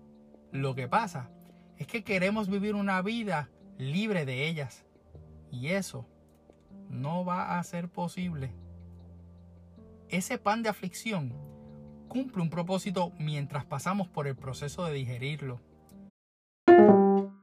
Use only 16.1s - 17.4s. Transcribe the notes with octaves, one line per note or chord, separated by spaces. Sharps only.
F4
G#3
G3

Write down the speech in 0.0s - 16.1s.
Lo que pasa es que queremos vivir una vida libre de ellas y eso no va a ser posible. Ese pan de aflicción cumple un propósito mientras pasamos por el proceso de digerirlo